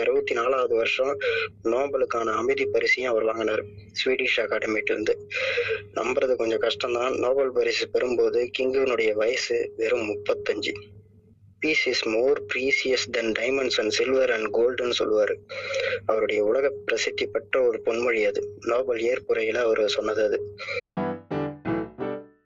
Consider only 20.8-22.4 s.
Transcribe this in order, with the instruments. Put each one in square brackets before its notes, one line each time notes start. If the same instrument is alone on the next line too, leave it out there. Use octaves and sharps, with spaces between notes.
[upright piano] G2 E3 B3 E4
E2 D3 G3 D4
B1 A2 E3 A3
B2 G3 D4 F#4 A4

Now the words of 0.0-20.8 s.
அறுபத்தி நாலாவது வருஷம் நோபலுக்கான அமைதி பரிசையும் அவர் வாங்கினார். ஸ்வீடிஷ் அகாடமிட்ட இருந்து நம்புறது கொஞ்சம் கஷ்டம்தான். நோபல் பரிசு பெறும்போது கிங்குனுடைய வயசு வெறும் முப்பத்தஞ்சு. Peace is more precious than diamonds and silver and கோல்டுன்னு சொல்லுவாரு. அவருடைய உலக பிரசித்தி பெற்ற ஒரு பொன்மொழி அது. நோபல் ஏற்புரையில அவர் சொன்னது அது.